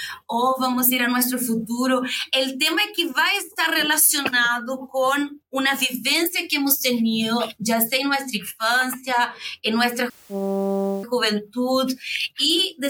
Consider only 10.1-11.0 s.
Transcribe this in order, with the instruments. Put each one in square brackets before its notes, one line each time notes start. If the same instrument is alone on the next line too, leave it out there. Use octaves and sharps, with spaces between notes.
[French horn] G3